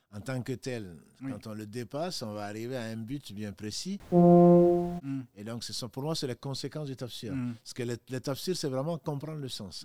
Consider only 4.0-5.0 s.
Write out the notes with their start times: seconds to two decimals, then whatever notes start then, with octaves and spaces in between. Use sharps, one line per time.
4.13 F3